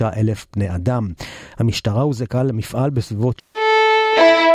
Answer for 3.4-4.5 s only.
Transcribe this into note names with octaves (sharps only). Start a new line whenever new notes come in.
A4
E4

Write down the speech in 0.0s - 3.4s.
אלף בני אדם. המשטרה הוזעקה למפעל בסביבות